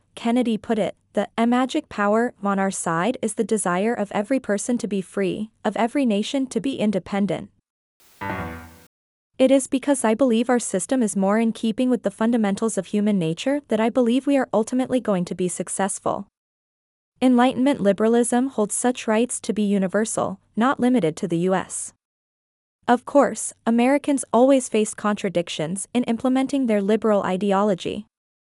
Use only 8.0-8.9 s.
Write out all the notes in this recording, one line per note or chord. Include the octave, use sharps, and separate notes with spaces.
G2
F#2
E2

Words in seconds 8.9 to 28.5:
It is because I believe our system is more in keeping with the fundamentals of human nature that I believe we are ultimately going to be successful. Enlightenment liberalism holds such rights to be universal, not limited to the US. Of course, Americans always face contradictions in implementing their liberal ideology.